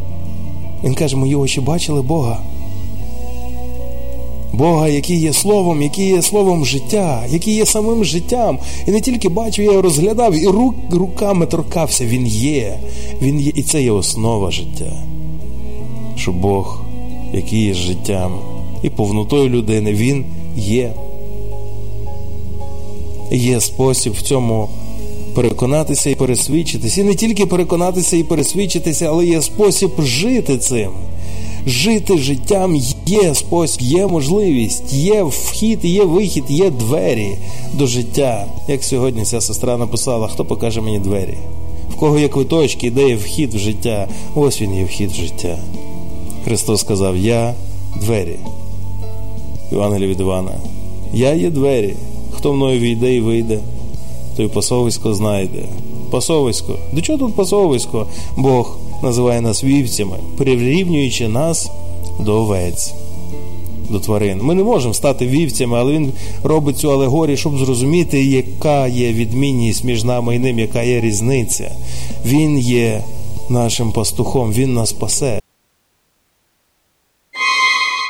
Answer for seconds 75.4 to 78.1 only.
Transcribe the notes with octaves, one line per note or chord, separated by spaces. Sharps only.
C6 C#6 D#6 B6 C7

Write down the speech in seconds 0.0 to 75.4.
Він каже, мої очі бачили Бога. Бога, який є словом, який є словом життя, який є самим життям. І не тільки бачив, я його розглядав, і рук, руками торкався. Він є. Він є, І це є основа життя. Що Бог, який є життям і повнотою людини, Він є. Є спосіб в цьому переконатися і пересвідчитися. І не тільки переконатися і пересвідчитися, але є спосіб жити цим жити життям є спосіб, є можливість, є вхід, є вихід, є двері до життя. Як сьогодні ця сестра написала, хто покаже мені двері? В кого є квиточки, де є вхід в життя? Ось він є вхід в життя. Христос сказав: Я двері. Євангелія від Івана. Я є двері. Хто мною війде і вийде, той пасовисько знайде. Пасовисько. До чого тут пасовисько? Бог називає нас вівцями, прирівнюючи нас до овець, до тварин. Ми не можемо стати вівцями, але він робить цю алегорію, щоб зрозуміти, яка є відмінність між нами і ним, яка є різниця. Він є нашим пастухом, він нас пасе.